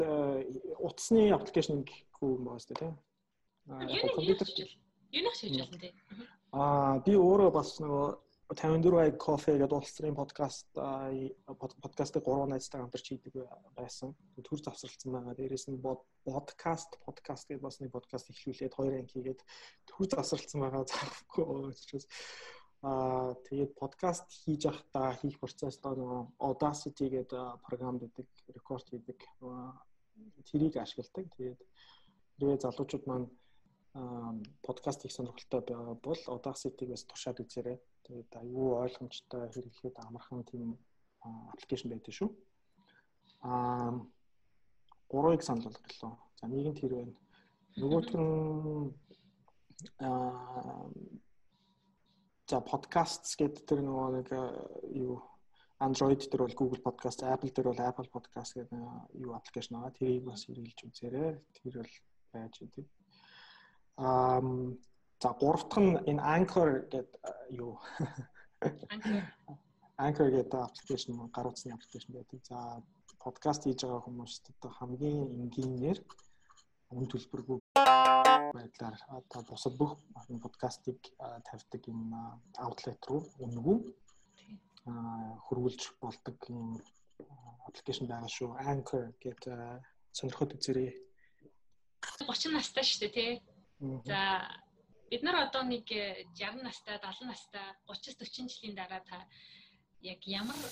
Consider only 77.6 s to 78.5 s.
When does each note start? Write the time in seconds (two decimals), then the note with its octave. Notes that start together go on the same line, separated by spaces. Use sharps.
77.76 C#4
77.86 C3 C4
78.05 C3
78.25 D3 C4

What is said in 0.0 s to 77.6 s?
утасны аппликейшн гэхгүй юм байна шүү дээ. Аа компьютер юу нэг хийж болно тийм. Аа би өөрөө бас нөгөө 54 кофе гэдэг улс төрийн подкаст подкастыг гурван найзтайгаа хамтарч хийдэг байсан. Төр завсралцсан байгаа. Дээрээс нь подкаст подкаст гэдэг бас нэг подкаст эхлүүлээд хоёр анги хийгээд төр завсралцсан байгаа. Заахгүй учраас аа тэгээд подкаст хийж явахдаа хийх процесс доо нөгөө Audacity гэдэг програм гэдэг рекорд хийдэг. Тэрийг ашигладаг. Тэгээд хэрвээ залуучууд маань подкаст хийх сонирхолтой байгаа бол Audacity-гээс туршаад үзээрэй. Тэгээд аюу ойлгомжтой хэрэглэхэд амархан тийм аппликейшн байдаг шүү. Аа гурвыг санал болгоё. За нэг нь тэр байна. Нөгөөх нь аа за подкаст гэдэг тэр нөгөө нэг юу Android дээр бол Google Podcast, Apple дээр бол Apple Podcast гэдэг юу аппликейшн байгаа. Тэрийг бас хэрэглэж үзээрэй. Тэр бол байж идэв. Аа за гуравт нь энэ Anchor гэдэг юу Anchor гэдэг аппликейшн гар утасны аппликейшн байдаг. За подкаст хийж байгаа хүмүүст одоо хамгийн энгийнээр үн төлбөргүй